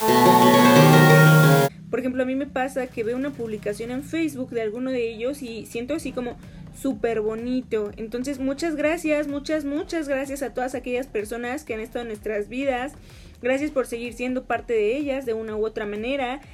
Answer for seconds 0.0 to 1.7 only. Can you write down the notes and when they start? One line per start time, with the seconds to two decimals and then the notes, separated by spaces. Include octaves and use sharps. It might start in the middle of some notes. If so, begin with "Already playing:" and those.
Already playing: A3
0.08 B2
0.26 F#3
0.42 B2
0.54 C#5
0.59 B3
0.65 C5
0.76 D#3 G4
0.93 F#3 A#4
1.10 D#3 A#4
1.26 A#3
1.43 C#3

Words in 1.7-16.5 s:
por ejemplo, a mí me pasa que veo una publicación en Facebook de alguno de ellos y siento así como, súper bonito. Entonces, muchas gracias, muchas, muchas gracias a todas aquellas personas que han estado en nuestras vidas. Gracias por seguir siendo parte de ellas de una u otra manera.